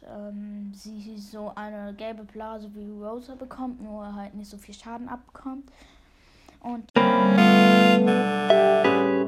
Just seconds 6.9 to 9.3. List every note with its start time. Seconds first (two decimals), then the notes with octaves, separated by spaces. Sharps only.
6.96 D2 G3 A#3 C4 C#4 B5
7.38 A3 B3 F4 B4
8.07 B1 D3
8.50 G4 E5
8.84 A2 A3 C4 C#4 G4 G#4 B4